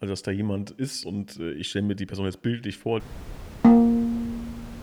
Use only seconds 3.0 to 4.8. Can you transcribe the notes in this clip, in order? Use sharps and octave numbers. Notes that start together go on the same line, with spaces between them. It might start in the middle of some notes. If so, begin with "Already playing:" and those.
A#3